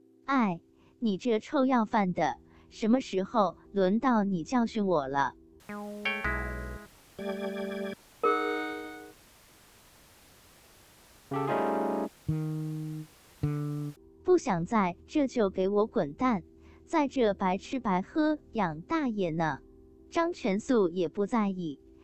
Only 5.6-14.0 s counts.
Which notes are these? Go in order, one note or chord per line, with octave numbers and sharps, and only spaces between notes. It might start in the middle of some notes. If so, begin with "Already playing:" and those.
G#3
A3 C#5 G5
B1 G#3 E4
G3 A3 G4 D5 G#6
D#4 G#4 A#4 F#5
C#3 G4 A4
G3 A3 C#4 D#4 F4 G#4
D#3
D3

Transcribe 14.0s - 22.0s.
不想在这就给我滚蛋，在这白吃白喝养大爷呢。”张全素也不在意。